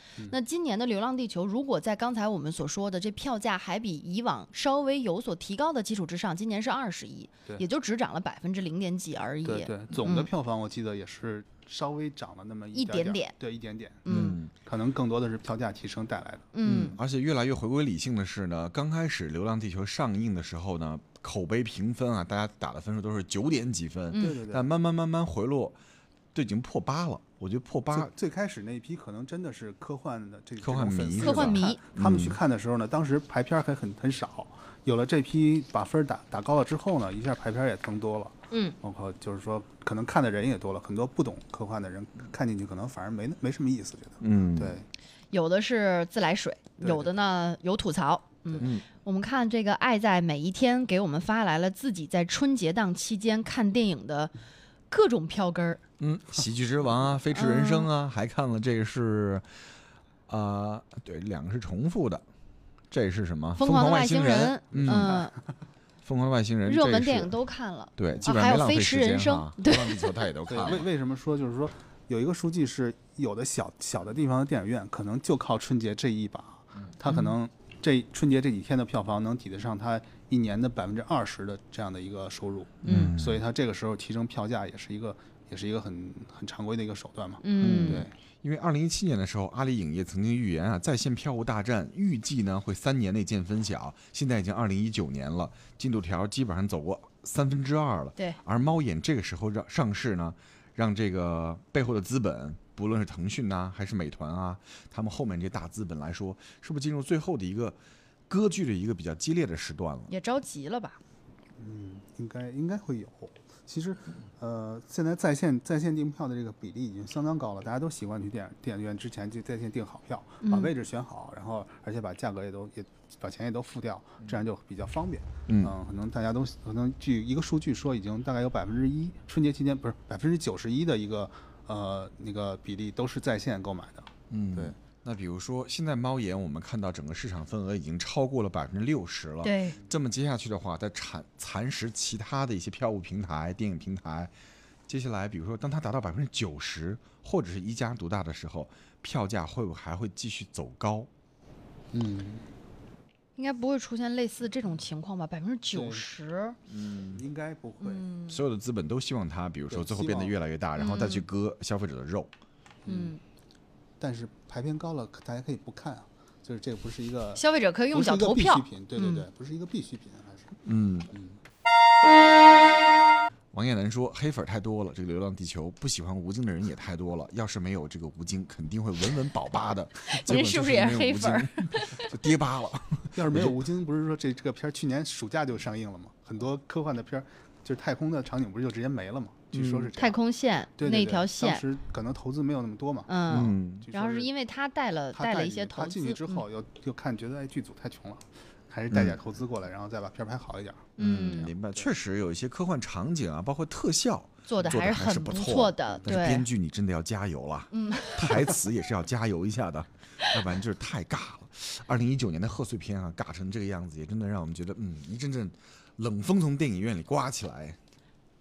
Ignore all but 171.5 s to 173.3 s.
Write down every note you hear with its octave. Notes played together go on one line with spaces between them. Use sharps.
F5 A#5
D#4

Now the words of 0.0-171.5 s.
嗯那今年的《流浪地球》，如果在刚才我们所说的这票价还比以往稍微有所提高的基础之上，今年是二十亿，也就只涨了百分之零点几而已。对对，总的嗯票房我记得也是稍微涨了那么一点点点对，一点点。嗯可能更多的是票价提升带来的。嗯而且越来越回归理性的是呢，刚开始《流浪地球》上映的时候呢，口碑评分啊，大家打的分数都是九点几分，嗯对对对但。慢慢慢慢回落，都已经破八了。我觉得破八最最开始那一批可能真的是科幻的这科幻这种粉丝迷科幻迷他们去嗯看的时候呢，当时排片还很很少，有了这批把分打打高了之后呢，一下排片也增多了。嗯，包括就是说，可能看的人也多了，很多不懂科幻的人看进去，可能反而没没什么意思，觉得。嗯，对，有的是自来水，有的呢有吐槽。嗯嗯，我们看这个爱在每一天给我们发来了自己在春节档期间看电影的各种票根儿。嗯，喜剧之王啊， 飞驰人生啊，还看了这个是，啊、对，两个是重复的。这是什么？疯狂外星星人人，，嗯，嗯，疯狂的外星人，热门电影都看了。对，基本还有上没浪费飞驰人生时间哈。对流浪地球他也都看对，为。为什么说就是说有一个数据是有的小小的地方的电影院可能就靠春节这一把，他可能这春节这几天的票房能抵得上它一年的百分之二十的这样的一个收入，嗯所以它这个时候提升票价也是一个也是一个很很常规的一个手段嘛。嗯，对，因为二零一七年的时候，阿里影业曾经预言啊，在线票务大战预计呢会三年内见分晓。现在已经二零一九年了，进度条基本上走过三分之二了。对而猫眼这个时候让上市呢，让这个背后的资本，不论是腾讯呐、还是美团啊，他们后面这些大资本来说，是不是进入最后的一个割据的一个比较激烈的时段了？也着急了吧？嗯应该应该会有。其实，呃，现在在线在线订票的这个比例已经相当高了，大家都习惯去电影电影院之前就在线订好票，把位置选好，然后而且把价格也都也把钱也都付掉，这样就比较方便。嗯可能大家都可能据一个数据说，已经大概有百分之一春节期间不是百分之九十一的一个呃那个比例都是在线购买的。嗯对。那比如说，现在猫眼我们看到整个市场份额已经超过了百分之六十了。对，这么接下去的话，在蚕蚕食其他的一些票务平台、电影平台，接下来比如说当它达到百分之九十，或者是一家独大的时候，票价会不会还会继续走高？嗯，应该不会出现类似这种情况吧？百分之九十，嗯应该不会。嗯所有的资本都希望它，比如说最后变得越来越大，然后再去割消费者的肉。嗯，但是排片高了，大家可以不看啊，就是这个不是一个 消费者可以用脚投票必需，品，对对嗯对，不是一个必需品，还是嗯嗯，